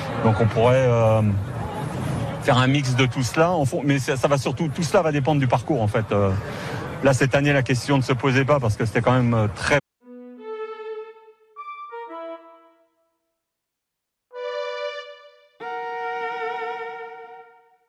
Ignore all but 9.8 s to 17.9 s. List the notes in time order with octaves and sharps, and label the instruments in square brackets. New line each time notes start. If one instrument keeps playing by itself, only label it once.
[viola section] B3
A4
[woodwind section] D6
A#4
E4
[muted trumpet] B4 [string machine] D5
[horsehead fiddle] A#4 F#5